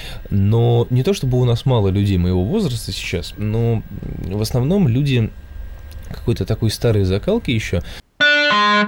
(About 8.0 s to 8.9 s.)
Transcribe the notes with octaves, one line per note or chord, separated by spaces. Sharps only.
D4
G#3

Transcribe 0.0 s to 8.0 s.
Но не то чтобы у нас мало людей моего возраста сейчас, но в основном люди какой-то такой старой закалки еще